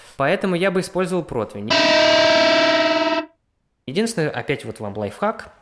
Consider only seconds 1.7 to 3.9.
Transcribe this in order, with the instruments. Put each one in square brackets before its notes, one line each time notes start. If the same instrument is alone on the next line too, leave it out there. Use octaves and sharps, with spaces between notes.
[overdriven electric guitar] D#4 E4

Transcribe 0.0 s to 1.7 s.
Поэтому я бы использовал противень.